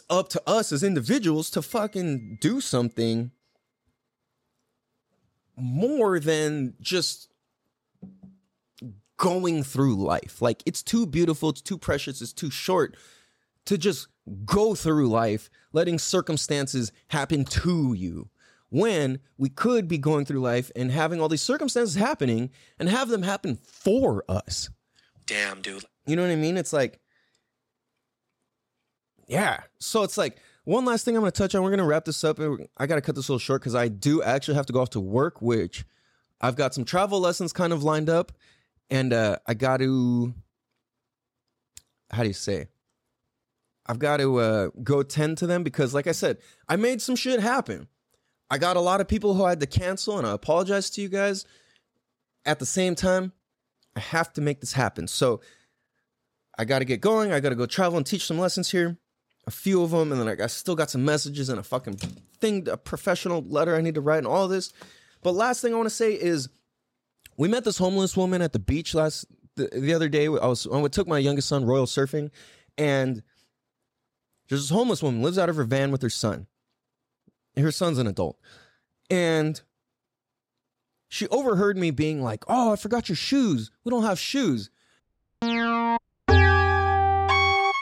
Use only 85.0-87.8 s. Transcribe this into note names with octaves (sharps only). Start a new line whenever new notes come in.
A#3
F2 G4 G#5
C#6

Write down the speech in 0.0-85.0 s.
up to us as individuals to fucking do something more than just going through life. Like it's too beautiful, it's too precious, it's too short to just go through life letting circumstances happen to you when we could be going through life and having all these circumstances happening and have them happen for us. Damn, dude. You know what I mean? It's like, yeah. So it's like, one last thing I'm going to touch on. We're going to wrap this up. I got to cut this a little short because I do actually have to go off to work, which I've got some travel lessons kind of lined up. And uh, I got to, how do you say? I've got to uh, go tend to them because, like I said, I made some shit happen. I got a lot of people who I had to cancel, and I apologize to you guys. At the same time, I have to make this happen. So I got to get going. I got to go travel and teach some lessons here, a few of them, and then I still got some messages and a fucking thing, a professional letter I need to write, and all this. But last thing I want to say is, we met this homeless woman at the beach last the, the other day. I was I took my youngest son royal surfing, and there's this homeless woman lives out of her van with her son. Her son's an adult. And she overheard me being like, "Oh, I forgot your shoes. We don't have shoes."